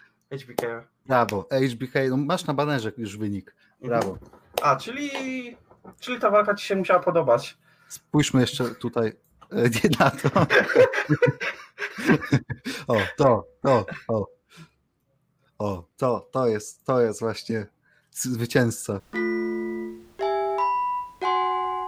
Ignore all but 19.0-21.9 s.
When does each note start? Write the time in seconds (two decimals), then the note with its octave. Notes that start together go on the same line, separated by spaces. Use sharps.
19.13 A3 F4 B6
20.19 G4 E5 G#5
20.58 B5
21.22 F#4 F#5 G#5 C6